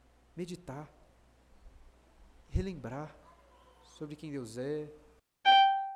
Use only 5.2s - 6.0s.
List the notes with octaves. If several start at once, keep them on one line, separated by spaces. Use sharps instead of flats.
G5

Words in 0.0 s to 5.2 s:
meditar, relembrar sobre quem Deus é,